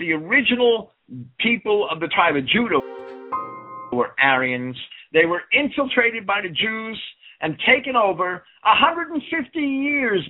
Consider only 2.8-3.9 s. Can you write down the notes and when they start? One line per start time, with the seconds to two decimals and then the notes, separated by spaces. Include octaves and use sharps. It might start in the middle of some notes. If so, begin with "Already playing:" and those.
Already playing: C4 G4 A#4
3.32 C6 D#6